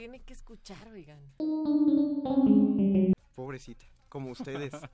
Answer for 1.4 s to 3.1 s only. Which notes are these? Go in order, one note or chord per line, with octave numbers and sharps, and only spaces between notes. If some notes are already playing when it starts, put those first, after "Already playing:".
Already playing: D#4
D4
C#4
D4
C4
C#4
G#3
G3
F#3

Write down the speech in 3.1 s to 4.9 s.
Pobrecita, como ustedes.